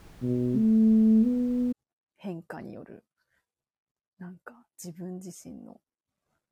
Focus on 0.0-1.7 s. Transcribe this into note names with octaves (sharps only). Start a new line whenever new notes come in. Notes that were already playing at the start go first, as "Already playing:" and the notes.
B2
A3
B3